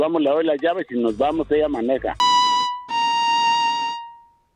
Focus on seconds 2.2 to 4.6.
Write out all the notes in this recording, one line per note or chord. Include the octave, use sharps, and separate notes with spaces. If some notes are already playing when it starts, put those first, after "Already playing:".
Already playing: B5
A#5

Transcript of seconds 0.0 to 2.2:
vamos, le doy las llaves y nos vamos, ella maneja.